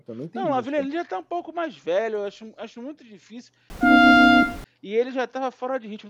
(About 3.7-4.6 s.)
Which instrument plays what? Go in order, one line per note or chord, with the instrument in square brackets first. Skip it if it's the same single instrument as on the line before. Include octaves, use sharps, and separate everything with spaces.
[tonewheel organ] B3 C#4 D#4 [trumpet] F5